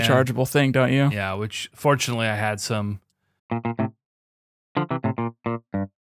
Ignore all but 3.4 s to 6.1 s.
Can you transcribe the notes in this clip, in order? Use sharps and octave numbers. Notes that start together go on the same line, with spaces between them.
A#2
A#2
A2 C3
D3 F3
C3 E3
A2 C3
A#2
A#2
G2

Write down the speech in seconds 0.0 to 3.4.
rechargeable thing, don't you? Yeah, which fortunately I had some,